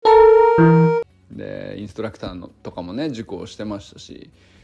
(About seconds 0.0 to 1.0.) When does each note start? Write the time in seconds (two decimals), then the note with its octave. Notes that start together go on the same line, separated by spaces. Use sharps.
0.05 A4 A#4 A#5
0.58 E3